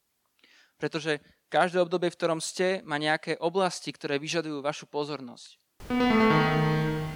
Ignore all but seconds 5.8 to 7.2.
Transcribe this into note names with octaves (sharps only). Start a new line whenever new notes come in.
B3
B3
A3
A3
D#3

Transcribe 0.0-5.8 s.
Pretože každé obdobie, v ktorom ste, má nejaké oblasti, ktoré vyžadujú vašu pozornosť.